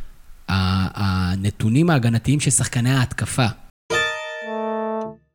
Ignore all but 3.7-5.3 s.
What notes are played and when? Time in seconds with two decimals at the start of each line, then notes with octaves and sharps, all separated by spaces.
3.90 A#4 D#5 A5
4.45 A3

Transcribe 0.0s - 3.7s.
הנתונים ההגנתיים של שחקני ההתקפה,